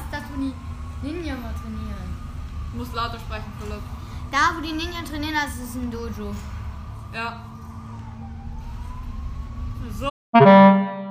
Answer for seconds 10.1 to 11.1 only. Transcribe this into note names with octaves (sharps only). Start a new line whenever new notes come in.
A#3
C#3
G3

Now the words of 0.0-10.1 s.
ist das, wo die Ninja mal trainieren. Du musst lauter sprechen, Philipp. Da, wo die Ninja trainieren, das ist ein Dojo. Ja. So,